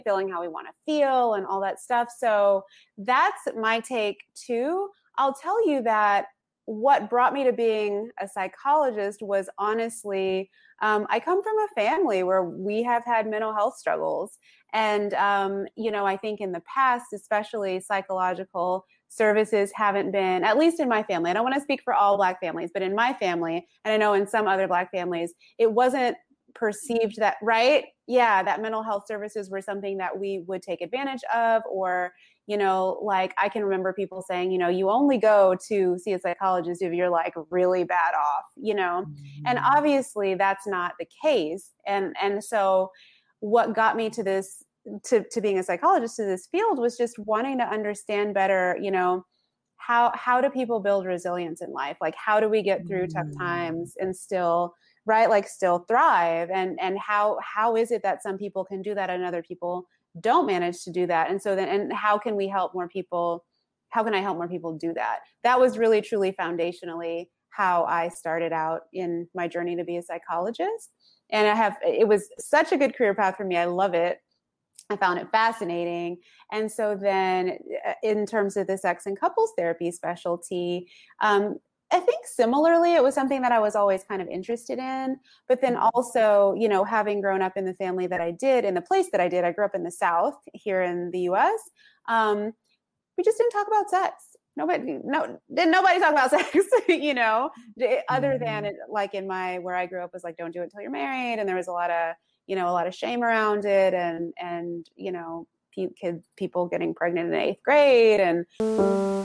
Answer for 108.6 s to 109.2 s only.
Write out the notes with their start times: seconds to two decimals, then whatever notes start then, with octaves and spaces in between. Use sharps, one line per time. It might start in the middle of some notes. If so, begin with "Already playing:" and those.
Already playing: A3
108.78 G3